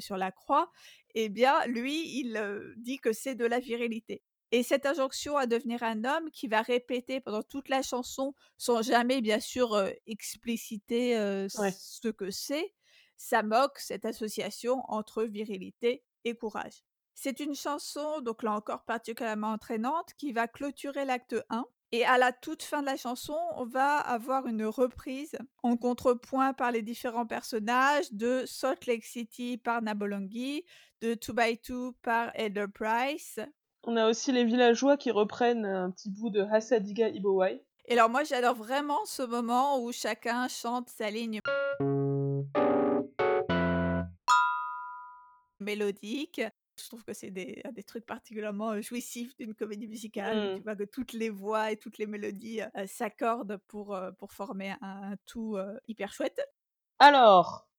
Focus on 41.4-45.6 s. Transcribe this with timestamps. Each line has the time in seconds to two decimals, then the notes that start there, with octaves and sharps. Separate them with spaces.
41.45 C#5 F6
41.80 C#3
42.55 B3 C#4 D4 G4 G#4 D5
43.19 F#4 G#4 A4 C#5 F#5
43.49 F2 F3 E5 B5 F#6
44.28 B5 D#6 F6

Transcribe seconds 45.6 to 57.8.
mélodique je trouve que c'est des, des trucs particulièrement jouissifs d'une comédie musicale. Tu mmh. vois que toutes les voix et toutes les mélodies s'accordent pour, pour former un, tout hyper chouette. Alors,